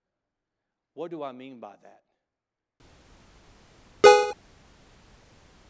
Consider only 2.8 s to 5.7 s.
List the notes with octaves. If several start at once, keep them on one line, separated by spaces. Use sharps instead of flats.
G#4 B4 G#5